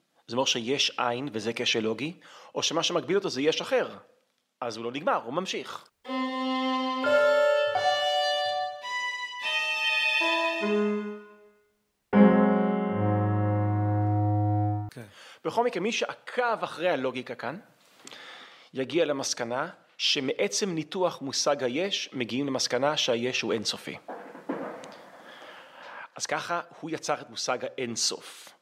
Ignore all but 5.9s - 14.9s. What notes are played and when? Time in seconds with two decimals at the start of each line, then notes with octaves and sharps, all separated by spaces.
6.06 C4
7.04 A4 C#5 D5 F6
7.75 D5 F#5
8.83 B5
9.41 D#5 A5
10.21 E4
10.62 G#3
12.13 F#3 G#3 C4
12.91 G#2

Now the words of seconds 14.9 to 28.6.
כן. בכל מקרה, מי שעקב אחרי הלוגיקה כאן, יגיע למסקנה שמעצם ניתוח מושג היש, מגיעים למסקנה שהיש הוא אינסופי. אז ככה הוא יצר את מושג האינסוף.